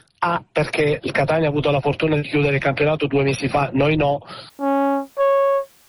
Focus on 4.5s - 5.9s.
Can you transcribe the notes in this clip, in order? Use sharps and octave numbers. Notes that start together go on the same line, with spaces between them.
C#4
C#5